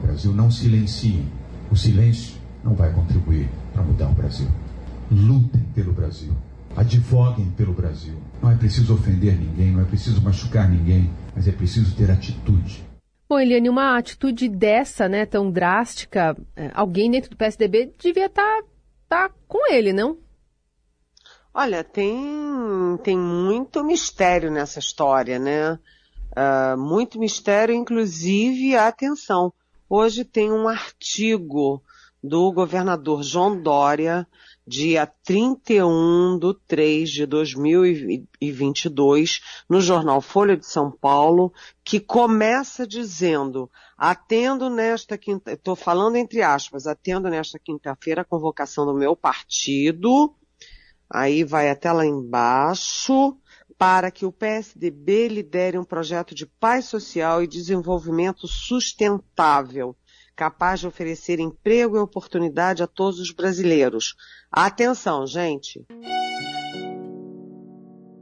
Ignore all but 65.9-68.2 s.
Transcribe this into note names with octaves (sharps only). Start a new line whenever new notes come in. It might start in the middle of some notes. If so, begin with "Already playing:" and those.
Already playing: A#3
D#4 F#4 F#5
D3
F#3 A#3 D4 F#4